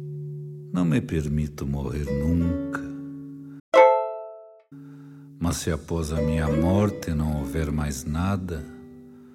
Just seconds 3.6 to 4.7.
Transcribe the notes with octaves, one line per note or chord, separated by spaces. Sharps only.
A4 C5 E5